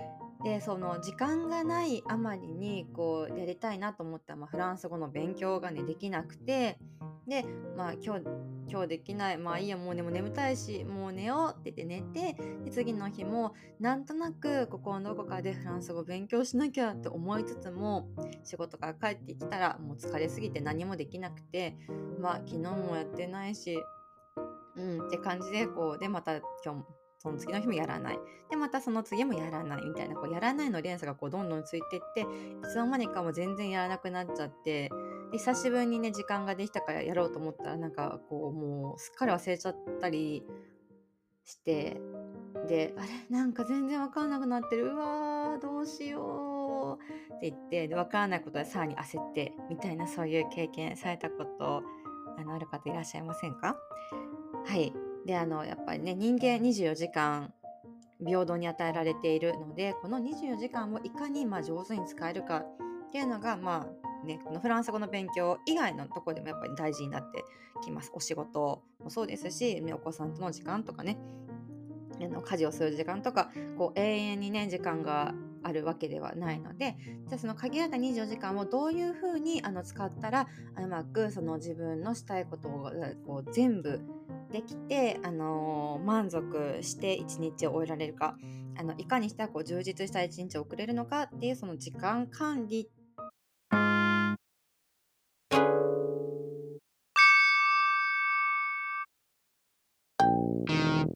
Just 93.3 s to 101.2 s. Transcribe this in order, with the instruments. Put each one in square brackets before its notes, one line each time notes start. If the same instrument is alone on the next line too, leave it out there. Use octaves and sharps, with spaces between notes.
[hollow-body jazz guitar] G#2 [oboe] F4
[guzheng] D3 C#4 F4 G#4 B4
[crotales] D6 G6 C#7
[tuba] A#1 [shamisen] G5
[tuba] E1 [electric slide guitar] D#3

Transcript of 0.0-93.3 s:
で、その時間がないあまりに、こう、やりたいなと思った、まあ、フランス語の勉強がね、できなくて、で、まあ、今日、今日できないまあいいやもうでも眠たいしもう寝ようって言って寝てで次の日もなんとなくここのどこかでフランス語勉強しなきゃって思いつつも仕事から帰ってきたらもう疲れすぎて何もできなくてまあ昨日もやってないしうんって感じでこうでまた今日その次の日もやらない。で、またその次もやらないみたいな、こうやらないの連鎖がこうどんどんついていって、いつの間にかも全然やらなくなっちゃって、で久しぶりにね時間ができたからやろうと思ったらなんかこうもうすっかり忘れちゃったりしてであれ？なんか全然わかんなくなってる。うわーどうしようって言ってでわからないことでさらに焦ってみたいなそういう経験されたことあのある方いらっしゃいませんか？はい。であのやっぱりね人間24時間 平等に与えられているのでこの24時間をいかにまあ上手に使えるかっ ていうのがまあね、このフランス語の勉強以外のところでもやっぱり大事になってきます。お仕事もそうですし、お子さんとの時間とかね、の家事をする時間とか、こう永遠にね、時間があるわけではないので、じゃあその限られた24時間をどういうふうにあの使ったら、うまくその自分のしたいことをこう全部できて、あのー、満足して一日を終えられるか、あのいかにしたらこう充実した一日を送れるのかっていうその時間管理